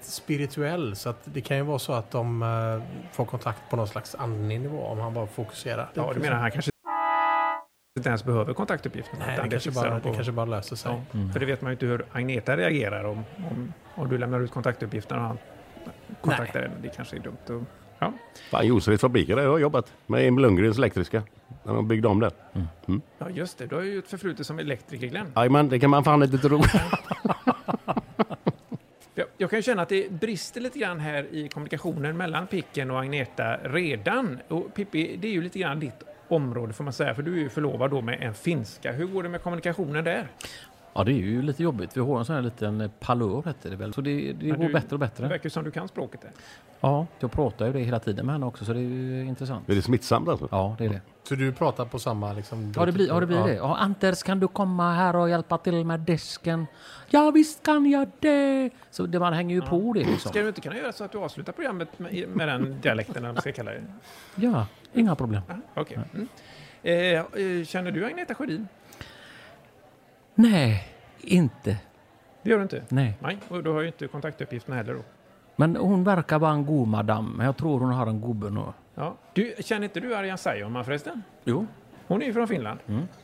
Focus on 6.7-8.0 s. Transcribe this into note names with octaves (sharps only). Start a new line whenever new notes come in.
D4 E4 G#5 A5 B5 D#6